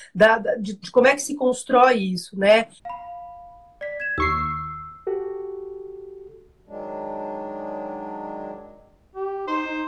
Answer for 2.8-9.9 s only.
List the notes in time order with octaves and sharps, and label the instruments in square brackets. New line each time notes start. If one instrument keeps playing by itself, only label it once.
[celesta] F5 B5
D5 B6
G#6 E7
[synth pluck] D#2 C#6 C7 [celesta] E6
[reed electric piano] F#4 G4 A4
[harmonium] D#3 F#3 G#3 D4
[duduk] G4
[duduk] D#4 [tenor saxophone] C5
[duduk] D#4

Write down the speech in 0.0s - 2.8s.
da, de, de, como é que se constrói isso, né?